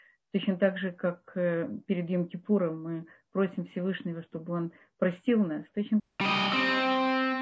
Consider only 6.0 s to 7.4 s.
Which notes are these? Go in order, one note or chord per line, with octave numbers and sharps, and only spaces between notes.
G3 D#5
C4